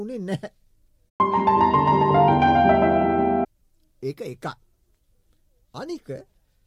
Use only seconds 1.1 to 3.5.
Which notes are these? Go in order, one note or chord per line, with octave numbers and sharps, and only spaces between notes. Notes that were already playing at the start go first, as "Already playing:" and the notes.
G3 C6
G3 A#5
A5
E2 A#5
D3 C6
G3 A#5
A5
D3 F5
E2 G5
E2 G5
F5
G3 E5
E3 E5
G3
G3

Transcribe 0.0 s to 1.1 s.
වනේ නැහැ.